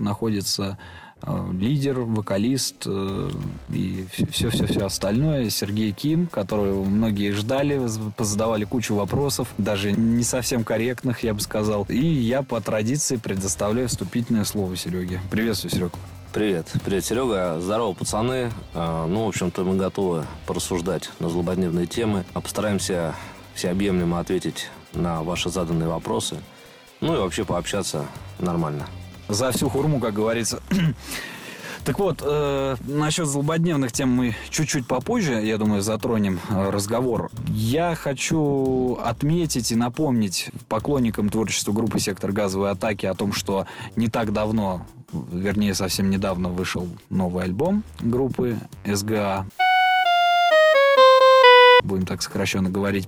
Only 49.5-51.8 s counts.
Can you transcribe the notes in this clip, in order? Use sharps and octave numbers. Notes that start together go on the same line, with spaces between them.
F#5
F5
D#5
C#5
C5
C5
B4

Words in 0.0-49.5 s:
находится э, лидер, вокалист э, и все-все-все остальное. Сергей Ким, которого многие ждали, позадавали кучу вопросов, даже не совсем корректных, я бы сказал. И я по традиции предоставляю вступительное слово Сереге. Приветствую, Серег. Привет. Привет, Серега. Здорово, пацаны. А, Ну, в общем-то, мы готовы порассуждать на злободневные темы. Постараемся всеобъемлемо ответить на ваши заданные вопросы. Ну и вообще пообщаться нормально. За всю хурму, как говорится. Так вот, э, насчет злободневных тем мы чуть-чуть попозже, я думаю, затронем э, разговор. Я хочу отметить и напомнить поклонникам творчества группы «Сектор газовой атаки» о том, что не так давно, вернее, совсем недавно вышел новый альбом группы СГА,